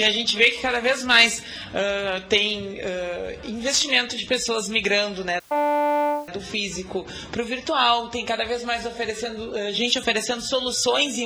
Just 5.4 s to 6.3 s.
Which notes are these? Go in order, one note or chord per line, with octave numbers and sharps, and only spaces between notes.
D4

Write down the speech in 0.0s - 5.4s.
a gente vê que cada vez mais uh, tem uh, investimento de pessoas migrando, né,